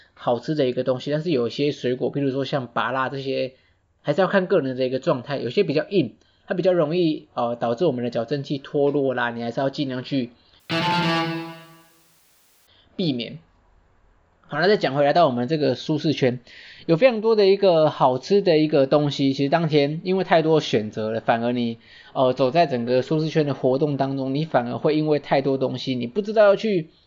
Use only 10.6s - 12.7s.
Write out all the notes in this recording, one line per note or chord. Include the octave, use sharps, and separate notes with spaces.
E3
F3
F3
E3